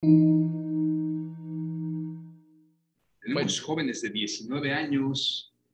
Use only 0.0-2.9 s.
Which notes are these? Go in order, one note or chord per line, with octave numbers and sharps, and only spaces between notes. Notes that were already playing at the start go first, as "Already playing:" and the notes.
E3 D#4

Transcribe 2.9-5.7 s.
Tenemos jóvenes de 19 años.